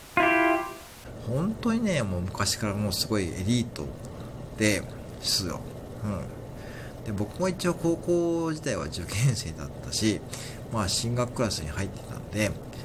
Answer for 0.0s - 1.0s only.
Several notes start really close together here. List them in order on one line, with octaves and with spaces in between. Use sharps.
F4 E4 G4